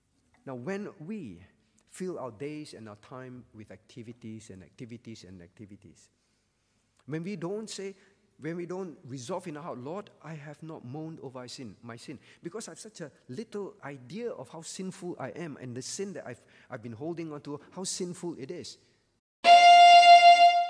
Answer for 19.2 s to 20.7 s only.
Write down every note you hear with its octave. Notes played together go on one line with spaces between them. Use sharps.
F5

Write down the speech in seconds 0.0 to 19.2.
Now, when we fill our days and our time with activities and activities and activities, when we don't say, when we don't resolve in our heart, Lord, I have not moaned over my sin, my sin, because I have such a little idea of how sinful I am and the sin that I've, I've been holding on to, how sinful it is.